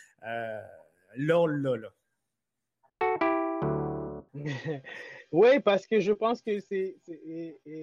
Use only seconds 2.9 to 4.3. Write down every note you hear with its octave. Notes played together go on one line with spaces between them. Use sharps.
F#4 A4
E4 G4
D2 D3 F#3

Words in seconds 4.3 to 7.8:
oui, parce que je pense que c'est